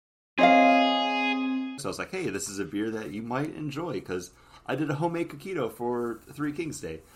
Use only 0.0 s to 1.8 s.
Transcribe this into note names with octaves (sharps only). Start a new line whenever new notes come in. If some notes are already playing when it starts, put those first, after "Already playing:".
C4 G#4 C#5 D#5 F5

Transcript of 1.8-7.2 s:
So I was like, hey, this is a beer that you might enjoy because I did a homemade coquito for Three Kings Day.